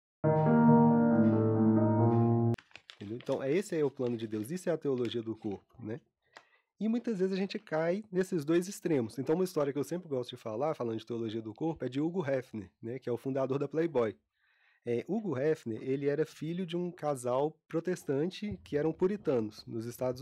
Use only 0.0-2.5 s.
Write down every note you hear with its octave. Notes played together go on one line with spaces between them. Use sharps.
D#3
A#3
D#3
D4
A2
A3
A2
D#4
A#2